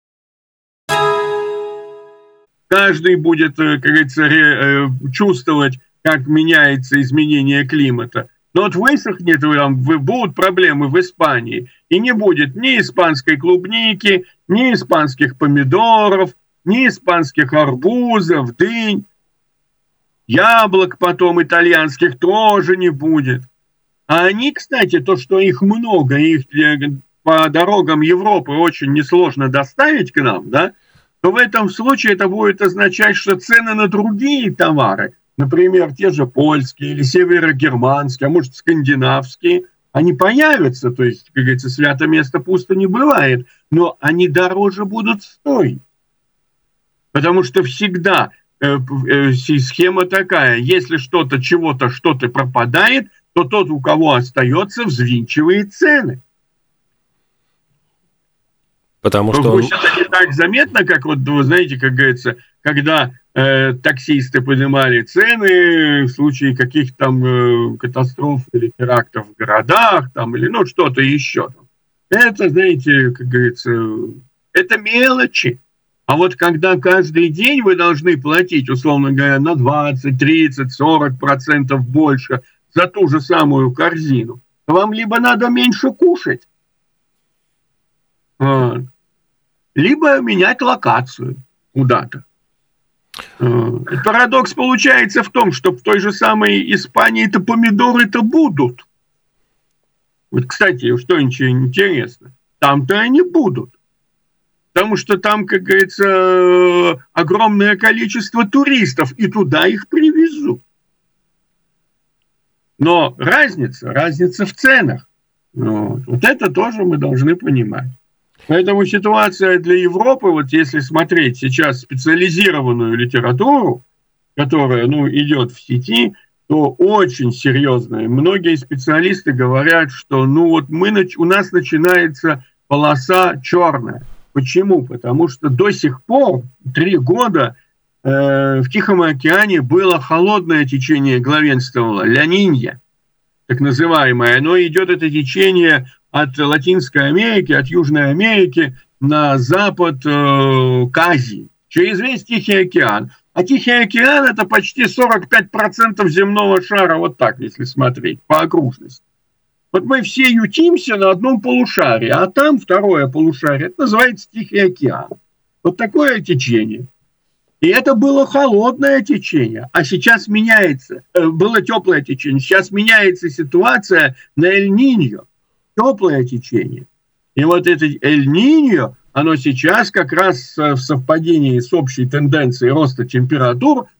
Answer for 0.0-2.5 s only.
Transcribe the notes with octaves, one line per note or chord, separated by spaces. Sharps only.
E4 G#4 G#5 A#5